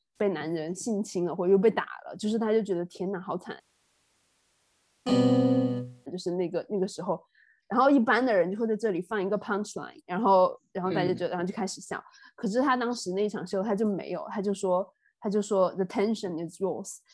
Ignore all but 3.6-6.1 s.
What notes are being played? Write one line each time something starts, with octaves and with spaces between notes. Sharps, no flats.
B2 G3 B3 C4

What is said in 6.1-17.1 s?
就是那个那个时候，然后一般的人就会在这里放一个 punch line，然后然后大家就然后就开始笑。可是他当时那场秀他就没有，他就说 他就说 the tension is yours，